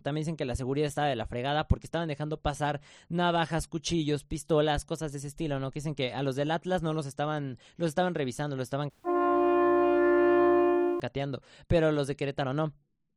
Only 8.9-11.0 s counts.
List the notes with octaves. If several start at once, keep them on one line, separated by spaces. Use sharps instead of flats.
D4 F4